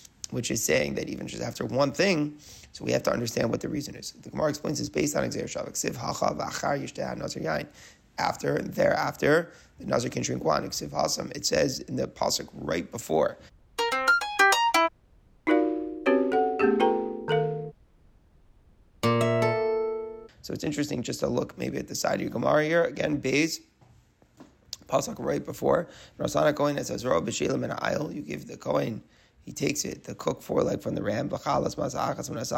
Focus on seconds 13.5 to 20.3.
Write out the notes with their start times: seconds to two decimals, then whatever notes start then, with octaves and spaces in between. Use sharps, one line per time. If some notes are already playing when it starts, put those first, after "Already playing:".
13.79 A#4
13.92 C4
14.08 F6
14.21 G#5
14.39 G4
14.52 A#5
14.74 E4
15.47 D#4 F4 F#4 A#4 D5 F5
16.06 C4 C#4 F#4 G4 B4 C#5
16.32 A4 F#5
16.59 A3 B3 C#4 G4 G#4
16.80 F4 A4 B4 G5 A#5
17.28 D#3 A4 A#4 F5
19.03 A#2
19.21 E5
19.42 A4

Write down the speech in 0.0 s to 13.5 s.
which is saying that even just after one thing, so we have to understand what the reason is. The Gemara explains this based on Exer Shavak. Siv Hacha Vachar Yishteh Nazar Yain after thereafter the nazir can drink wine. It says in the pasuk right before.